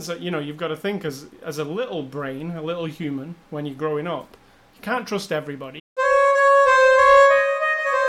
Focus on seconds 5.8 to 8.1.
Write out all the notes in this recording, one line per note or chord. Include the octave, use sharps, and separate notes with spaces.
C5
C#5
C#5
C5
C#5
D#5
D#5
D#5
C#5
C5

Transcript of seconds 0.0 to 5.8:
So you know, you've got to think as as a little brain, a little human, when you're growing up. You can't trust everybody.